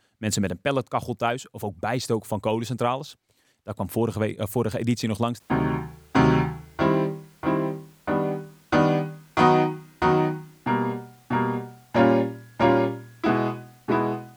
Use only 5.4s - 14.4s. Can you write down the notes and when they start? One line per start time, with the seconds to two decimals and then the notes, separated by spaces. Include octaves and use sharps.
5.50 D2 C3 D#3 F#3
6.15 D2 C3 D#3 F#3
6.79 D#3 G3 C4 E4
7.43 D#3 G3 C4 E4
8.07 D#3 G3 B3 D4
8.72 D#3 G3 B3 D4
9.37 D#3 F#3 B3 D#4 F#4
10.02 D#3 F#3 B3 D#4 F#4
10.66 B2 G3 A#3
11.30 B2 G3 A#3
11.94 A#2 G3 A#3 C#4 F4
12.59 A#2 G3 A#3 C#4 F4
13.24 B2 G#3 B3 E4
13.88 B2 G#3 B3 E4